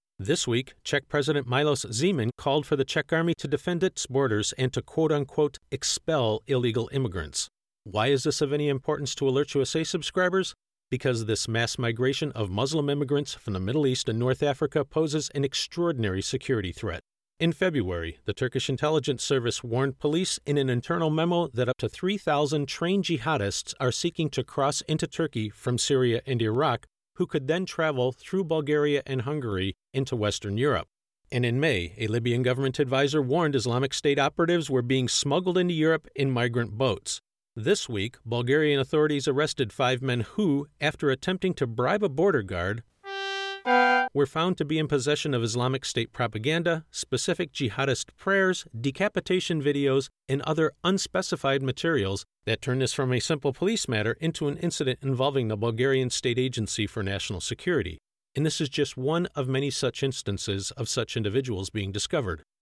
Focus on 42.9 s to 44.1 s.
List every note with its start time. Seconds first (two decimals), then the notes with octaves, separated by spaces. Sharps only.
43.06 G4
43.67 B3 F5 G5